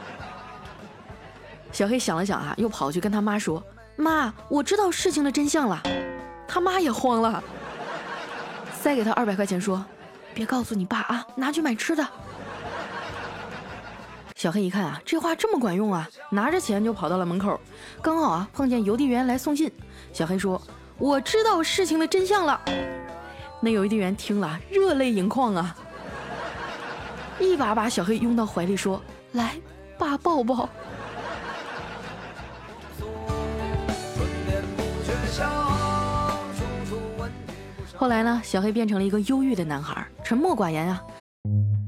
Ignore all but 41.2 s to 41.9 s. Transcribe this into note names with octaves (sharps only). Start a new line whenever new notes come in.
G#2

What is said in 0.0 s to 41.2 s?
小黑想了想啊，又跑去跟他妈说：“妈，我知道事情的真相了。”他妈也慌了，塞给他二百块钱说：“别告诉你爸啊，拿去买吃的。”小黑一看啊，这话这么管用啊，拿着钱就跑到了门口，刚好啊碰见邮递员来送信。小黑说：“我知道事情的真相了。”那邮递员听了热泪盈眶啊，一把把小黑拥到怀里说：“来，爸抱抱。”后来呢，小黑变成了一个忧郁的男孩，沉默寡言啊。